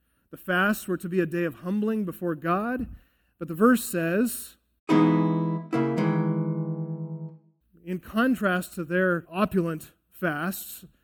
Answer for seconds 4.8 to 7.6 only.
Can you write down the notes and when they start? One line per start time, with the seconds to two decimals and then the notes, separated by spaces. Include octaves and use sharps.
4.89 E3 G#3 B3 D#4 E4 G#4
5.73 C#3 A#3 E4
5.97 D#3 E3 G#3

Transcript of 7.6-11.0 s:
in contrast to their opulent fasts